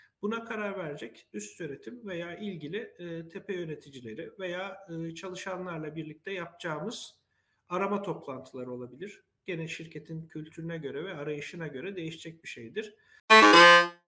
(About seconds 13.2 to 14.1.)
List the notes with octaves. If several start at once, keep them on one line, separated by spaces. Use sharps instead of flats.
A3
G#2
F3